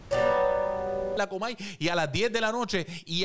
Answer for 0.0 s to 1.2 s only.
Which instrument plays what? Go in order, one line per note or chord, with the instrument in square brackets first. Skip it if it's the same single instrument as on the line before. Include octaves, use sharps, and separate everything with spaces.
[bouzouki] F#3 G3 B3